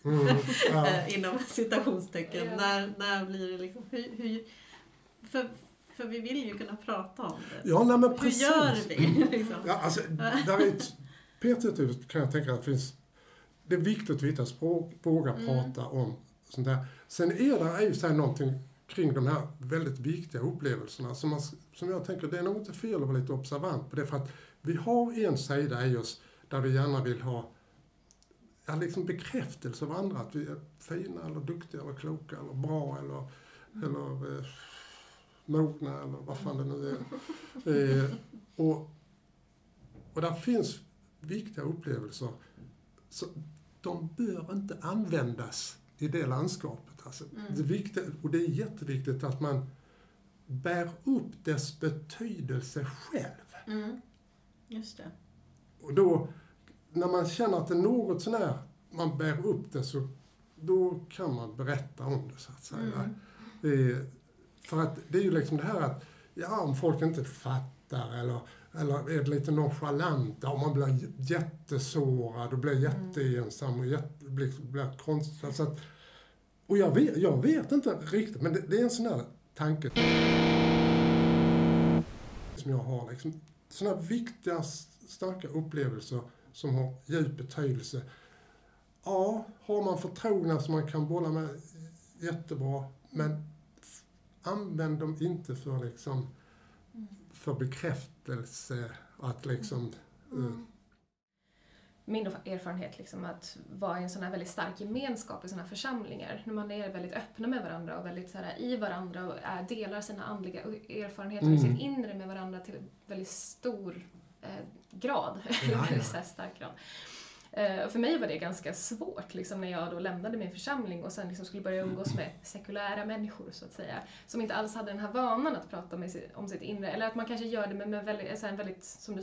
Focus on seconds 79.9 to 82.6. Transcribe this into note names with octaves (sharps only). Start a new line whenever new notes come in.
E3 A#3